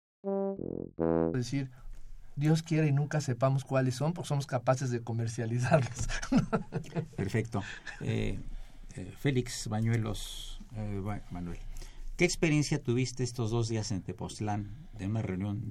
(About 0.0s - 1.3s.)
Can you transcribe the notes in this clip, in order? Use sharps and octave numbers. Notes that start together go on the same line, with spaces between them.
G3
F1
E2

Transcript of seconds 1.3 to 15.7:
decir, Dios quiere y nunca sepamos cuáles son, porque somos capaces de comercializarlos. Perfecto. Eh, eh, Félix Bañuelos, eh, Manuel, ¿qué experiencia tuviste estos dos días en Tepoztlán de una reunión